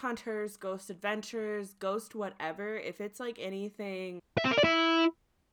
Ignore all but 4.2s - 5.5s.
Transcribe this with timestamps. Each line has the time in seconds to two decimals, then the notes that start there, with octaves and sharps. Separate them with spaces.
4.38 E5
4.44 C4
4.51 A#4
4.58 D5
4.64 E4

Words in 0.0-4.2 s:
hunters, ghost adventures, ghost whatever. If it's like anything